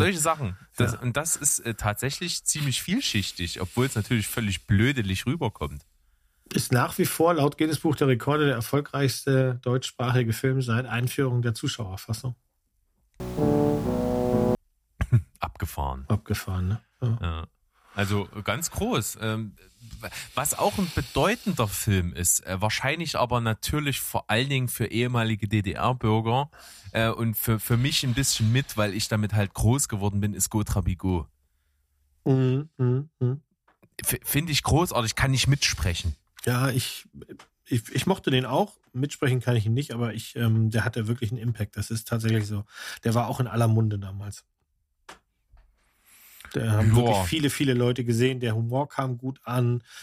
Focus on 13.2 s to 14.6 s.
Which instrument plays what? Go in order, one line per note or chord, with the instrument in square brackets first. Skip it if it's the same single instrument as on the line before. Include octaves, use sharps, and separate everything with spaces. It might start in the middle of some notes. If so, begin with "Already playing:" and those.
Already playing: [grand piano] B1
[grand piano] A2 E3 [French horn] D3
[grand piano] B1 [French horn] B2
[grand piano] A2 E3